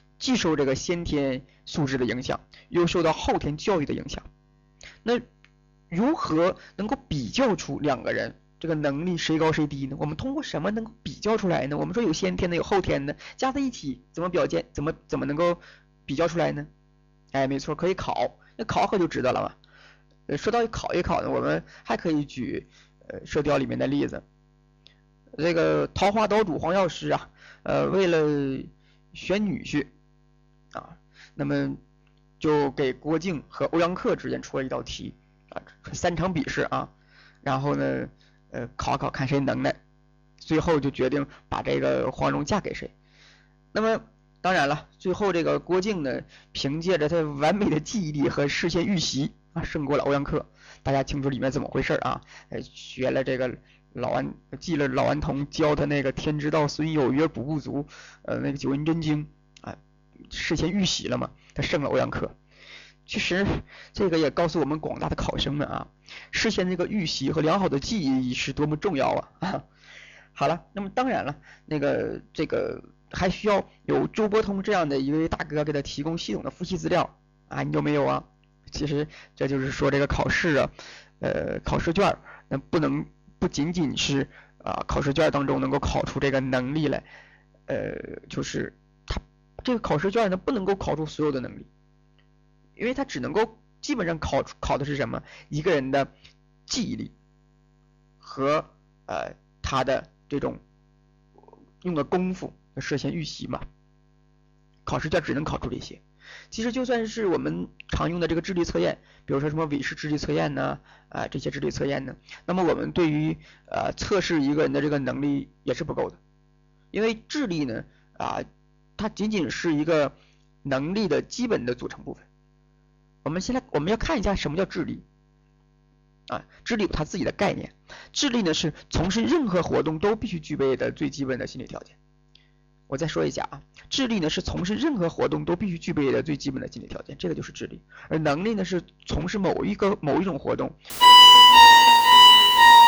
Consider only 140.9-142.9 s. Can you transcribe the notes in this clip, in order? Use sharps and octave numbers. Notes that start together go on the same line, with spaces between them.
B5
A#5
B5
A#5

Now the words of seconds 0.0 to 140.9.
既受这个先天素质的影响，又受到后天教育的影响。那如何能够比较出两个人这个能力谁高谁低呢？我们通过什么能够比较出来呢？我们说有先天的，有后天的，加在一起怎么表现？怎么怎么能够比较出来呢？哎，没错，可以考，那考考就知道了嘛。呃，说到考一考呢，我们还可以举呃《射雕》里面的例子。这个桃花岛主黄药师啊，呃，为了选女婿。啊，那么就给郭靖和欧阳克之间出了一道题啊，三场比试啊，然后呢，呃，考考看谁能耐，最后就决定把这个黄蓉嫁给谁。那么当然了，最后这个郭靖呢，凭借着他完美的记忆力和事先预习啊，胜过了欧阳克。大家清楚里面怎么回事啊？呃，学了这个老顽，记了老顽童教他那个“天之道，损有余而补不足”，呃，那个九阴真经。事先预习了嘛？他胜了欧阳克。其实这个也告诉我们广大的考生们啊，事先这个预习和良好的记忆是多么重要啊！好了，那么当然了，那个这个还需要有周伯通这样的一位大哥给他提供系统的复习资料啊，你有没有啊？其实这就是说这个考试啊，呃，考试卷那不能不仅仅是啊，考试卷当中能够考出这个能力来，呃，就是它。这个考试卷呢不能够考出所有的能力，因为它只能够基本上考考的是什么？一个人的记忆力和呃他的这种用的功夫，事先预习嘛。考试卷只能考出这些。其实就算是我们常用的这个智力测验，比如说什么韦氏智力测验呢，啊这些智力测验呢，那么我们对于呃测试一个人的这个能力也是不够的，因为智力呢啊。它仅仅是一个能力的基本的组成部分。我们现在，我们要看一下什么叫智力啊？智力有它自己的概念。智力呢是从事任何活动都必须具备的最基本的心理条件。我再说一下啊，智力呢是从事任何活动都必须具备的最基本的心理条件，这个就是智力。而能力呢是从事某一个某一种活动